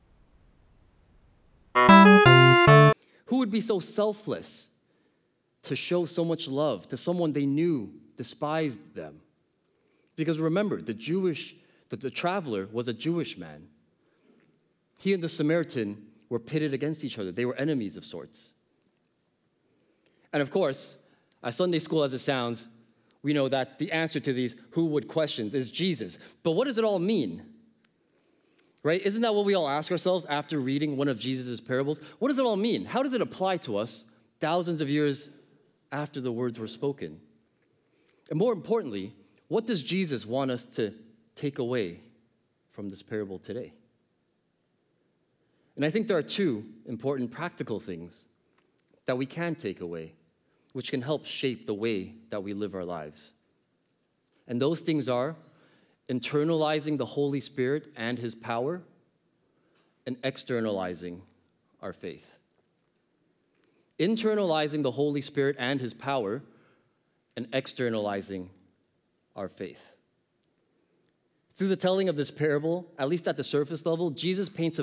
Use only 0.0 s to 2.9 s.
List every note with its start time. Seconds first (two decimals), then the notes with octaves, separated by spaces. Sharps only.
1.75 B2
1.89 G3 E4
2.05 G#4
2.26 C3 F4
2.67 D3 A3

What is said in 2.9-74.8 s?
Who would be so selfless to show so much love to someone they knew despised them. Because remember, the Jewish, the, the traveler was a Jewish man. He and the Samaritan were pitted against each other. They were enemies of sorts. And of course, as Sunday school as it sounds, we know that the answer to these who would questions is Jesus. But what does it all mean? Right? Isn't that what we all ask ourselves after reading one of Jesus' parables? What does it all mean? How does it apply to us thousands of years after the words were spoken? And more importantly, what does Jesus want us to take away from this parable today? And I think there are two important practical things that we can take away, which can help shape the way that we live our lives. And those things are internalizing the Holy Spirit and His power and externalizing our faith internalizing the Holy Spirit and His power, and externalizing our faith. Through the telling of this parable, at least at the surface level, Jesus paints a